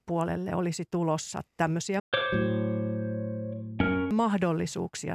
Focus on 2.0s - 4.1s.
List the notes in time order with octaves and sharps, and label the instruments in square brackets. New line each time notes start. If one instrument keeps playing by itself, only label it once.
[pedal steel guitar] C5 C#5 D6
[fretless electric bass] A2 F#3
[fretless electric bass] F#2 [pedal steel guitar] C#4 A#4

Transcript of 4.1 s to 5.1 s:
mahdollisuuksia